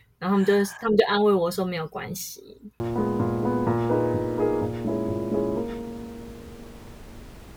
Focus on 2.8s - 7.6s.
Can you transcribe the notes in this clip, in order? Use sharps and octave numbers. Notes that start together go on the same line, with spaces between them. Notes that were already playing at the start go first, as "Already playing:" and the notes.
Already playing: A#2
G#3 B3
A#2
G#3 B3
A#2
A#3 D#4 G#4 B4
A#2
A#3 D#4 G#4 B4
A#2
G#3 C#4 E4 G#4
A#2
G#3 C#4 E4 G#4
A#3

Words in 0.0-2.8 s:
然后他们就他们就安慰我说没有关系。